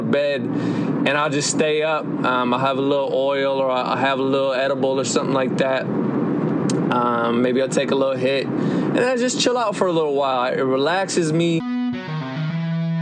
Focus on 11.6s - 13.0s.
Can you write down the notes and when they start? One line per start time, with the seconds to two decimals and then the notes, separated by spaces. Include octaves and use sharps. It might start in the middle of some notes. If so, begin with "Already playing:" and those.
Already playing: B3
11.93 F#3
12.07 D#3
12.21 C3
12.36 D#3
12.51 E3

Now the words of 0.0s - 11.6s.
bed and I'll just stay up. Um, I'll have a little oil or I'll have a little edible or something like that. Um, maybe I'll take a little hit and I just chill out for a little while. It relaxes me.